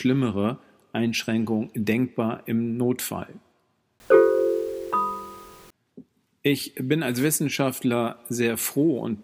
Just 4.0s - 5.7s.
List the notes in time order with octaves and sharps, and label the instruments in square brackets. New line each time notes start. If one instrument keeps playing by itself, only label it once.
[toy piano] F4 G4 A4 C5
B5 D#6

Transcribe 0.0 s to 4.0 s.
schlimmere Einschränkungen denkbar im Notfall.